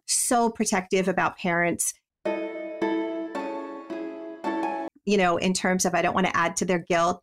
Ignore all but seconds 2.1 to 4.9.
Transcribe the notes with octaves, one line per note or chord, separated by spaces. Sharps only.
E4 A4 D#5
E4 A4
C#4 G#4 A5
E4 G#4
C#4 E4 A4 A5
G#5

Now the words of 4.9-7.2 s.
you know, in terms of I don't want to add to their guilt.